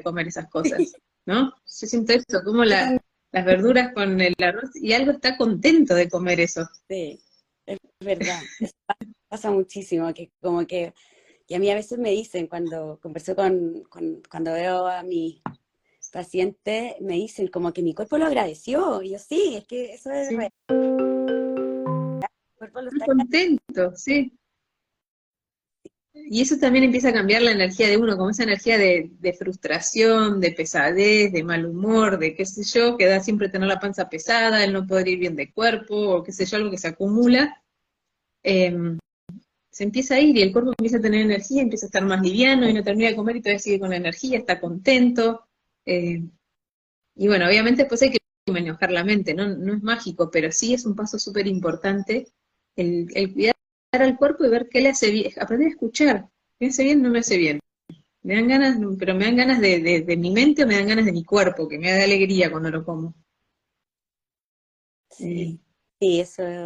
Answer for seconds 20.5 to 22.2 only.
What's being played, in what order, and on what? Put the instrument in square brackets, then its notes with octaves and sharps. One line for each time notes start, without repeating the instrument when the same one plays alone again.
[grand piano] C4 [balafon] A#4
[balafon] G4
A#4
G4
D#3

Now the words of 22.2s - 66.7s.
Mi cuerpo lo está contento, sí. Y eso también empieza a cambiar la energía de uno, como esa energía de, frustración, de pesadez, de mal humor, de qué sé yo, que da siempre tener la panza pesada, el no poder ir bien de cuerpo, o qué sé yo, algo que se acumula. Em, se empieza a ir y el cuerpo empieza a tener energía, empieza a estar más liviano y no termina de comer y todavía sigue con energía, está contento. Eh, y bueno, obviamente después hay que enojar la mente, ¿no? No es mágico, pero sí es un paso súper importante el, cuidar al cuerpo y ver qué le hace bien, aprender a escuchar, me hace bien, no me hace bien. Me dan ganas, pero me dan ganas de, de, mi mente o me dan ganas de mi cuerpo, que me da alegría cuando lo como. Sí, sí, eso.